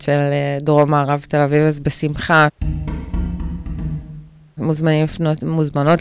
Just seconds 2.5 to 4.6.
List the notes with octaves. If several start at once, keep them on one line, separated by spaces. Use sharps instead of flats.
D#3
F3
F3
E3
E3
D#3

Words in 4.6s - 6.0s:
מוזמנים לפנות, מוזמנות